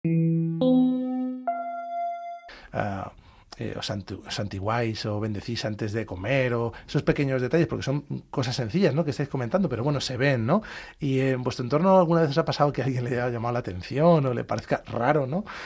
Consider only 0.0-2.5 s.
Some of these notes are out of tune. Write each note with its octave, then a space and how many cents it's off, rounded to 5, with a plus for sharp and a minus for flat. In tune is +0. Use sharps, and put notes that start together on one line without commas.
E3 -5
C4 -45
F5 -20